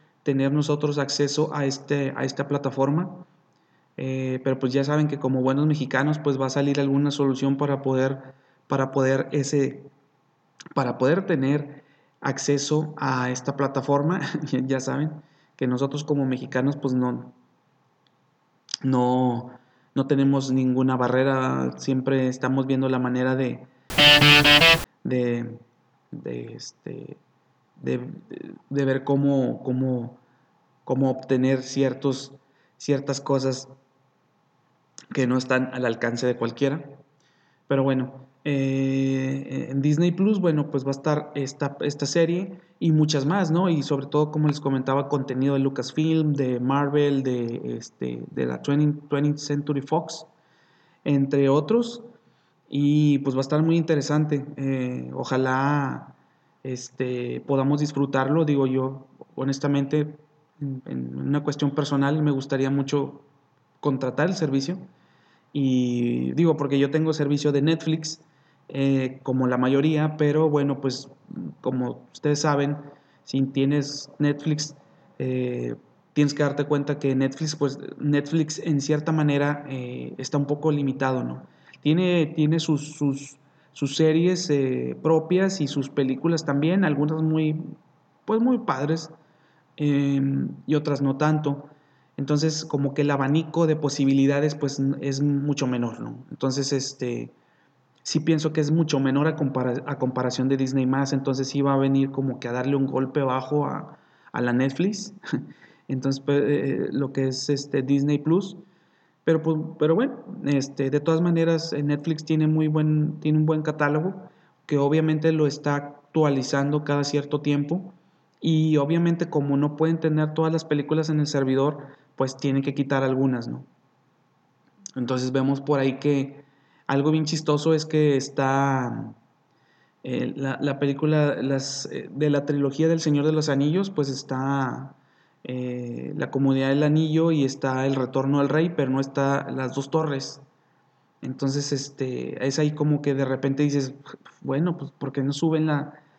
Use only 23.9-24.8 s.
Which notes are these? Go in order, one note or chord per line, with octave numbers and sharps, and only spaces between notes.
D3
D3
D3
E3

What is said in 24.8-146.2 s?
de, este, de, ver cómo, cómo, cómo obtener ciertos, ciertas cosas que no están al alcance de cualquiera. Pero bueno, eh, en Disney Plus, bueno, pues va a estar esta, esta serie y muchas más, ¿no? Y sobre todo, como les comentaba, contenido de Lucasfilm, de Marvel, de, este, de la 20th, Century Fox, entre otros. Y pues va a estar muy interesante. Eh, ojalá este, podamos disfrutarlo. Digo yo, honestamente, en una cuestión personal, me gustaría mucho contratar el servicio. Y digo, porque yo tengo servicio de Netflix eh, como la mayoría, pero bueno, pues como ustedes saben, si tienes Netflix, eh, tienes que darte cuenta que Netflix, pues Netflix en cierta manera está un poco limitado, ¿no? Tiene, tiene sus, sus, series propias y sus películas también, algunas muy, pues muy padres em, y otras no tanto. Entonces, como que el abanico de posibilidades, pues es mucho menor, ¿no? Entonces, este sí pienso que es mucho menor a, a comparación de Disney más, entonces sí va a venir como que a darle un golpe bajo a, la Netflix. entonces, pues, eh, lo que es este Disney Plus, Pero, pues, pero bueno, este, de todas maneras, Netflix tiene, muy buen, tiene un buen catálogo que obviamente lo está actualizando cada cierto tiempo y obviamente como no pueden tener todas las películas en el servidor, pues tienen que quitar algunas, ¿no? Entonces vemos por ahí que algo bien chistoso es que está eh, la, película las, eh, de la trilogía del Señor de los Anillos, pues está eh, la Comunidad del Anillo y está el Retorno al Rey, pero no está las dos torres. Entonces, este, es ahí como que de repente dices, bueno, pues porque no suben la,